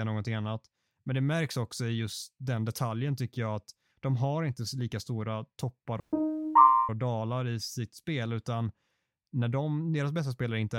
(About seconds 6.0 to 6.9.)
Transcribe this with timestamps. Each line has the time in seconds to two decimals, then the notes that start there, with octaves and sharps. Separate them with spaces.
6.13 D#4
6.55 A#5 C6 D6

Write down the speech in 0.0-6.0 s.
någonting annat. Men det märks också i just den detaljen tycker jag att de har inte lika stora toppar